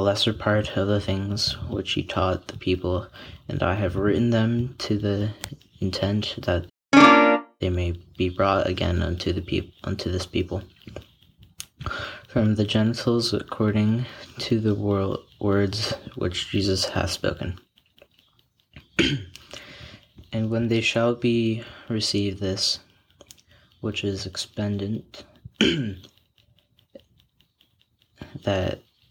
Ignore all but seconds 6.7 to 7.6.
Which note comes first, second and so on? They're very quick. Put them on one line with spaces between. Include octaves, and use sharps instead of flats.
C#4 D4 A#3 F4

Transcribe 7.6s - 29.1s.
they may be brought again unto the peop- unto this people. From the Gentiles according to the wor- words which Jesus hath spoken. and when they shall be received this, which is expendent, that